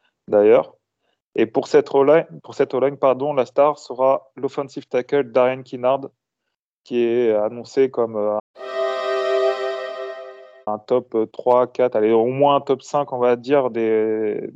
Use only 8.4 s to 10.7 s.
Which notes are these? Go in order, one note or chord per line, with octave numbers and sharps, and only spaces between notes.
G4 C5 D#5 E5